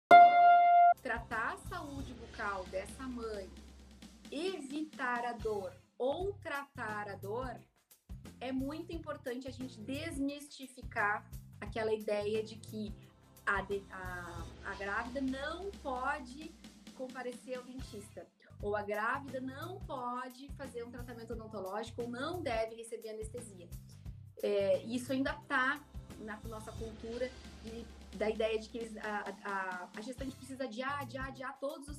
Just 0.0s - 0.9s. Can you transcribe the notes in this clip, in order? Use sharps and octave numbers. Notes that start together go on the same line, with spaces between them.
F5